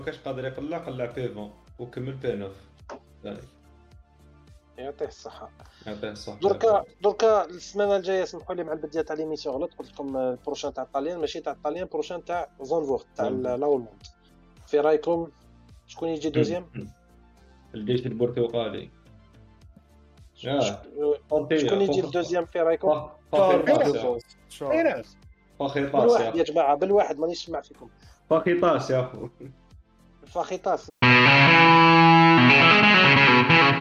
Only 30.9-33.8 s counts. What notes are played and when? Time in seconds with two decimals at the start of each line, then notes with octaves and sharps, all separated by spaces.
31.03 B2
31.25 C#3
31.48 E3
32.37 B2
32.49 C#3
32.61 E3
32.71 G#3
32.83 G#3
32.94 F#3
33.04 C#3
33.16 C#3
33.27 B2
33.50 E3
33.62 C#3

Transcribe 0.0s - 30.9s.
كانش قادر يقلع قلع بي 20 وكمل بي 9 ثاني يعطيه الصحة. يعطيه الصحة. دركا دركا السمانة الجاية سمحوا لي مع البدايه تاع ليميسيون غلط قلت لكم البروشان تاع الطاليان. ماشي تاع الطاليان بروشان تاع زونفورت تاع زونفورت. لاولموند في رايكم شكون يجي دوزيام؟ الجيش البرتغالي. شكون يجي الدوزيام في رايكم؟ فا- فاخي طار طاس يا بالواحد جماعة بالواحد مانيش نسمع فيكم. fajitas يا أخو. fajitas